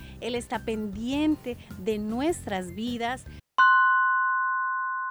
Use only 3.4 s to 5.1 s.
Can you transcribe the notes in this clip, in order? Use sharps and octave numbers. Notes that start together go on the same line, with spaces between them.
C6 F#6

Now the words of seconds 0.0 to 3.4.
Él está pendiente de nuestras vidas,